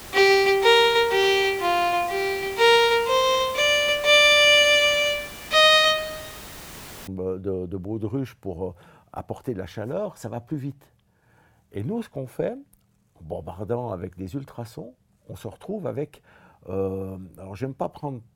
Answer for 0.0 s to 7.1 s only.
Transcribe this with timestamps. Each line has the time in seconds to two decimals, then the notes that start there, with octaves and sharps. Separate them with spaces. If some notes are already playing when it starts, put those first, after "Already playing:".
0.14 G4
0.63 A#4
1.11 G4
1.60 F4
2.10 G4
2.59 A#4
3.07 C5
3.56 D5
4.05 D5
5.52 D#5